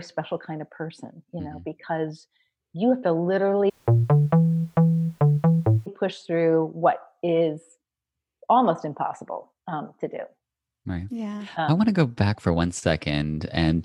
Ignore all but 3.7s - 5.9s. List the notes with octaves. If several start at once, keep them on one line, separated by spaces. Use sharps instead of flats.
A#2
D3
E3
E3
D3
E3
A2